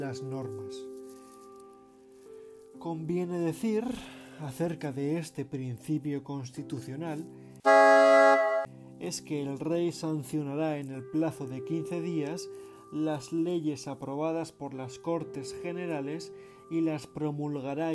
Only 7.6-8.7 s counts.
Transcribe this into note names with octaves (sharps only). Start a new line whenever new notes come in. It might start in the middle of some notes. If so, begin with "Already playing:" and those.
C#4 G#4 E5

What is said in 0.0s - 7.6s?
las normas. Conviene decir acerca de este principio constitucional